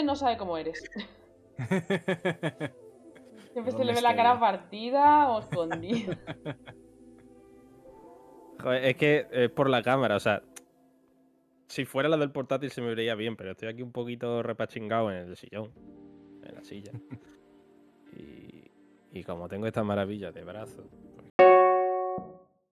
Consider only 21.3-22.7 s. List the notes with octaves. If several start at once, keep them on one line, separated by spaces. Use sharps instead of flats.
F#4 C#5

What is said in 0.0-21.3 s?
no sabe cómo eres. Siempre se ¿Dónde le ve la cara partida o escondida. Joder, es que es por la cámara, o sea. Si fuera la del portátil se me vería bien, pero estoy aquí un poquito repachingado en el sillón. En la silla. Y, y como tengo esta maravilla de brazo, pues